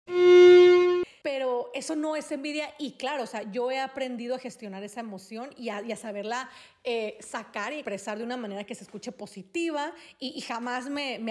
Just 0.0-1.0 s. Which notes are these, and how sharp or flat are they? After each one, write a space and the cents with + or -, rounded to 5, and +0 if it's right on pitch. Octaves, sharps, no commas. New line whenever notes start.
F4 +40